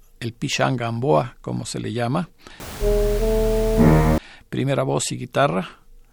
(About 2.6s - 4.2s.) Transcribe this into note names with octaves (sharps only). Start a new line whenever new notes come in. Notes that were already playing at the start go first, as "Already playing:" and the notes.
D#1 G#3
A3
D#2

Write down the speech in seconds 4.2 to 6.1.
primera voz y guitarra,